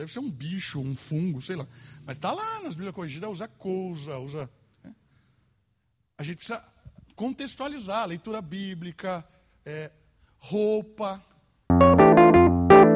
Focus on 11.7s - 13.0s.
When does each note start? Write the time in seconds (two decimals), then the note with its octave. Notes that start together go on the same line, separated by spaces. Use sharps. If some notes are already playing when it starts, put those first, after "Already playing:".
Already playing: F2
11.81 C#5
11.98 E3 A3 D4 G4
12.17 F4
12.34 F2 F4
12.70 E3 A3 D4 G4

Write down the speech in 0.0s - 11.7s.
Deve ser um bicho, um fungo, sei lá. Mas está lá nas Bíblias corrigidas, usa cousa, usa. Né? A gente precisa contextualizar a leitura bíblica, é, roupa.